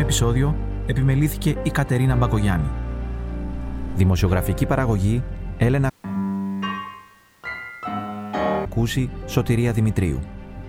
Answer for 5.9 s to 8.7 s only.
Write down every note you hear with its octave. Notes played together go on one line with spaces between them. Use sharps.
G2
C6 C#6 G6 A#6 D#7 F7
F6 B6 C7
G#2 F#5 E6
D#2 G3 A#3 D#5 F#5 G#5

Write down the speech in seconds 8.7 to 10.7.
Κούση, Σωτηρία Δημητρίου.